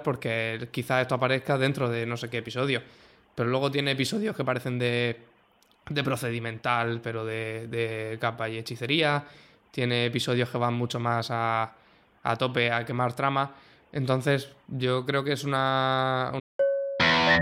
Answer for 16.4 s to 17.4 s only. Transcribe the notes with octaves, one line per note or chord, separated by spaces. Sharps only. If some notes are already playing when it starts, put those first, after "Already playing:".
C#5
E2
D5 A6 A#6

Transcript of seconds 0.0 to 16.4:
porque quizás esto aparezca dentro de no sé qué episodio. Pero luego tiene episodios que parecen de, de procedimental, pero de, de capa y hechicería. Tiene episodios que van mucho más a, a tope a quemar trama. Entonces, yo creo que es una,